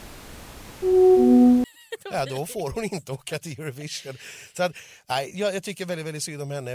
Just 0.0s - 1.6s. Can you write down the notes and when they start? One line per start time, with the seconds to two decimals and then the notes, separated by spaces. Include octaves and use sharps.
0.83 F#4
1.17 B3